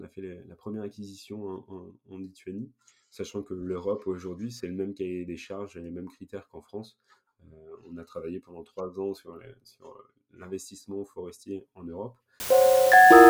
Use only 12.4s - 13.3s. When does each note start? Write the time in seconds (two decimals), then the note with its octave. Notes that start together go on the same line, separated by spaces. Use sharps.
12.50 C5 C#5 F#5
12.92 F#5 G#6 A6
13.11 E4 F4 A#4 D#6 E6